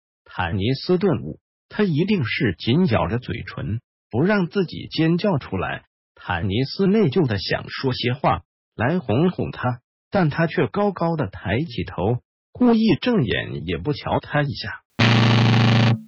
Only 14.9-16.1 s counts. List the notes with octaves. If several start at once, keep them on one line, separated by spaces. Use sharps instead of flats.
A#2 G#3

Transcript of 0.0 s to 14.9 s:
坦尼斯顿悟，他一定是紧咬着嘴唇，不让自己尖叫出来。坦尼斯内疚的想说些话来哄哄他，但他却高高的抬起头，故意正眼也不瞧他一下。